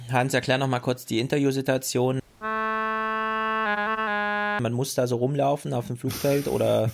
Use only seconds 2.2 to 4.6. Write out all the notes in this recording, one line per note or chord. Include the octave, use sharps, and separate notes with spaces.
A3
G#3
G#3
A3
A3
G#3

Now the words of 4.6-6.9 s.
Man muss da so rumlaufen auf dem Flugfeld oder?